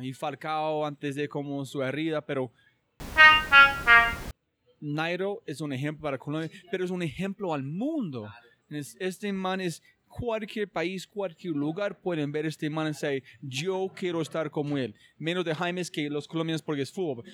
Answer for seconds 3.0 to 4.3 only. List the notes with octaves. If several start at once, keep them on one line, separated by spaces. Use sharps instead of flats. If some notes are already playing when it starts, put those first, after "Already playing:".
D#4
C#4
A#3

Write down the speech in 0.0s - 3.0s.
Y Falcao antes de como su herida, pero